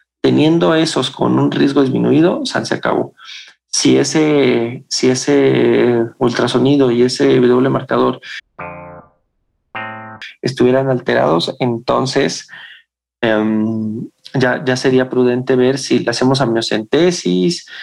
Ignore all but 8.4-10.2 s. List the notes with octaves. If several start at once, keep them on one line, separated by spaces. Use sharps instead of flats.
F2 D3 F3
A2 G#3 C4